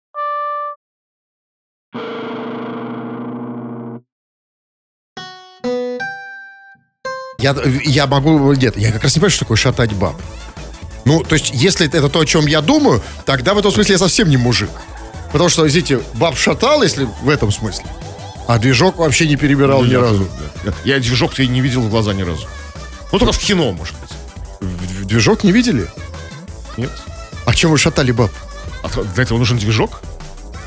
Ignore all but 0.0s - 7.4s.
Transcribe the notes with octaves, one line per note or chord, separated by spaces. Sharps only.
D5
B2 A#3 B3 D#4 A4 A#4
F#4
B3
G5
C5